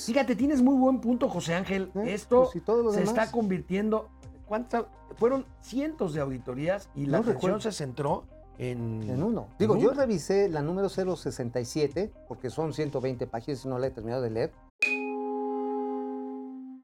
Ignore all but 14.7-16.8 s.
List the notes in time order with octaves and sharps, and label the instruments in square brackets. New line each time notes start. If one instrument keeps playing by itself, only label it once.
[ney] C4 [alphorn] G#4 [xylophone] D#7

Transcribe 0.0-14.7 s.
Fíjate, tienes muy buen punto, José Ángel. ¿Eh? Esto Pues, ¿y todo lo se demás? está convirtiendo. ¿Cuántas? Fueron cientos de auditorías y la No atención recuerdo. se centró en. En uno. Digo, en yo uno. revisé la número 067, porque son 120 páginas y no la he terminado de leer,